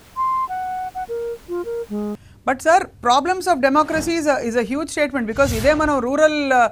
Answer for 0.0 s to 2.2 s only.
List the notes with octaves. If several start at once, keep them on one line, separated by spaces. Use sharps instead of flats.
C6
F#5
F#5
A#4
F4
A#4
G#3